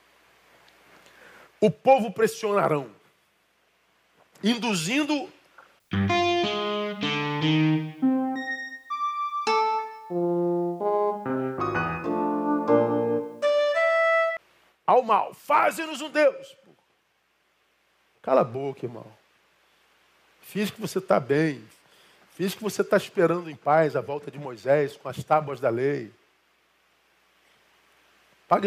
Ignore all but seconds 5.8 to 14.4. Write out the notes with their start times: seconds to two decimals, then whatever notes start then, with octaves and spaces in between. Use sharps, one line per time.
5.93 G2
6.10 F4
6.44 G#3
7.03 D3
7.43 D#3
8.02 C4
8.36 A#6
8.90 D6
9.47 A4
10.11 F3
10.81 G#3
11.25 C3 C4
11.58 G#1 F4 F#4 C#6 D#6
11.74 E2 E3 F#6 D#7
12.04 F3 A3 D4
12.68 A#2 C6
13.42 D5
13.75 E5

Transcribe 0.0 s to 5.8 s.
O povo pressionarão, induzindo